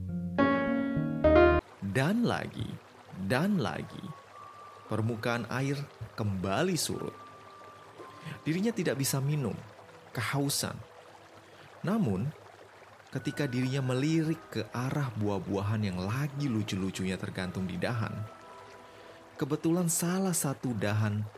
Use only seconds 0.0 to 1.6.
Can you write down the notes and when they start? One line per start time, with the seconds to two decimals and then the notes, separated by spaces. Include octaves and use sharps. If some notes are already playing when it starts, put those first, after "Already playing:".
Already playing: F#2
0.09 F3
0.38 A#3 C#4
0.67 A#3
0.96 D#3
1.24 D#2 D#4
1.35 F4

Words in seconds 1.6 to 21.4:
dan lagi dan lagi, permukaan air kembali surut. Dirinya tidak bisa minum, kehausan. Namun, ketika dirinya melirik ke arah buah-buahan yang lagi lucu-lucunya tergantung di dahan, kebetulan salah satu dahan